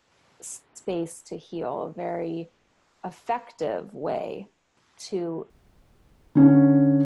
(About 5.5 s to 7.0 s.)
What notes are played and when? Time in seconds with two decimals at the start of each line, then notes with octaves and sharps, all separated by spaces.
6.35 D3 C#4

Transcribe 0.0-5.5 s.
space to heal, a very effective way to